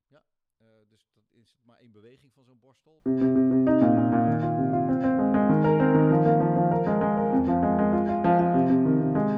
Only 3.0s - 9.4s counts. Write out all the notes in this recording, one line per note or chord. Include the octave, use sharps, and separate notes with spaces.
C3
C3
C3
C3
D#4
A#2
A#2
A#2
D#3
F4
C3
F4
C4
C4
G#3
G#3
D#3
A#4
C4
D#3
F3
A#3
F3
F3
A#4
G#3
G#3
A#4
F2
F3
G#3
G#3
F4
F4
F3
F3
C3
C3
D#3
C3
G#3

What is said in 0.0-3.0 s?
Ja. Eh, dus dat is maar één beweging van zo'n borstel.